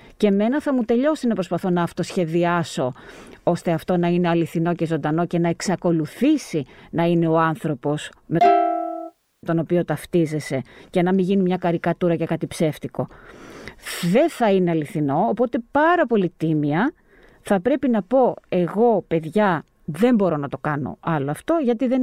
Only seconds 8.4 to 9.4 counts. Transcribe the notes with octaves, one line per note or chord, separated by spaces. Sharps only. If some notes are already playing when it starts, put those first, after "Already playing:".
E4 G4 F5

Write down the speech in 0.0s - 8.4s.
Και εμένα θα μου τελειώσει να προσπαθώ να αυτοσχεδιάσω ώστε αυτό να είναι αληθινό και ζωντανό και να εξακολουθήσει να είναι ο άνθρωπος με